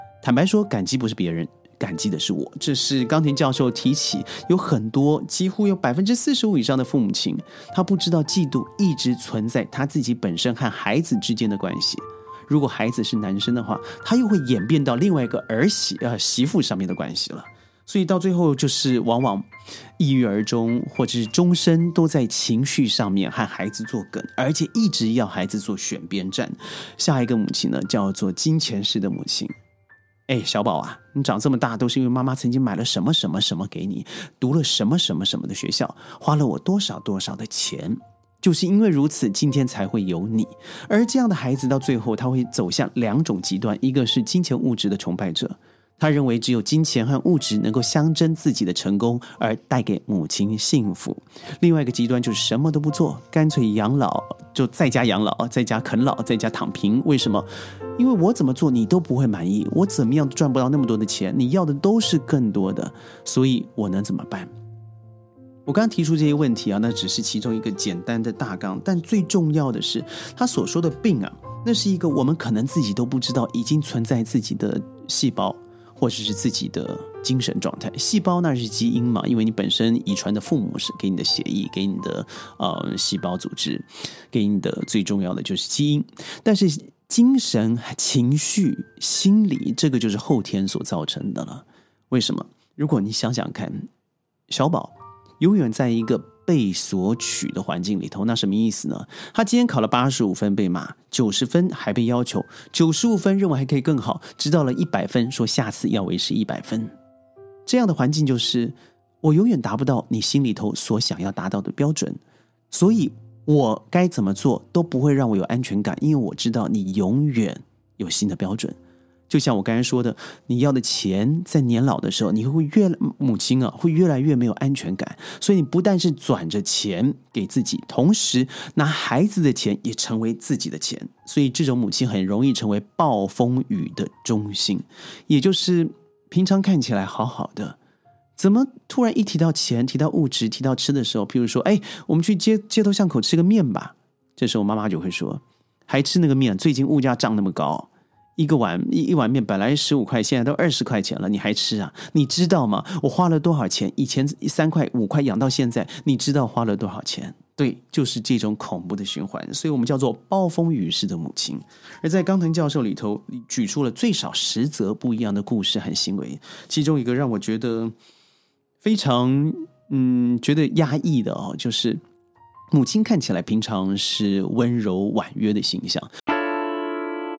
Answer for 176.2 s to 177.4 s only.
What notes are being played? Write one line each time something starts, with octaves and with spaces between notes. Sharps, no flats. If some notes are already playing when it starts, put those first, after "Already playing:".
D4 E4 F4 A4 C#5